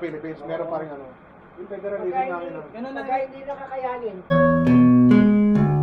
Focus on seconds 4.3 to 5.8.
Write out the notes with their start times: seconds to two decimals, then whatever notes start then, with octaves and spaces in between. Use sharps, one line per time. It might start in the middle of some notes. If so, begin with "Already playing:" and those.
Already playing: E2 C#5
4.67 B2
5.11 G#3
5.55 D2